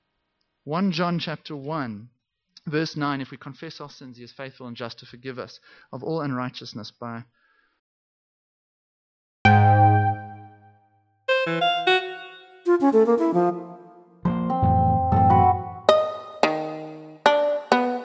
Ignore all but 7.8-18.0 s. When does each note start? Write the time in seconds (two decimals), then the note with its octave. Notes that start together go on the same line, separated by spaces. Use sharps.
9.45 G#2 G5
11.28 C5
11.46 E3
11.61 F5
11.87 F#4
12.66 F4
12.81 C#4
12.93 A3
13.06 A#3
13.19 E4
13.34 F3
14.25 F3 G#3 A#3 C5
14.50 C4
14.62 F2 A2 E3
15.12 F#2 A2 E3 C4 A4
15.30 F#4 B4
15.89 D#5
16.43 D#3
17.26 D4
17.72 B3